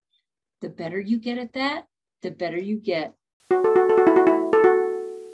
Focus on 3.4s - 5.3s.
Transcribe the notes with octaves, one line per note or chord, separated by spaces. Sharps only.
F#4
A4
F#4
A4
F#4
E4
F#4
E4
A4
F#4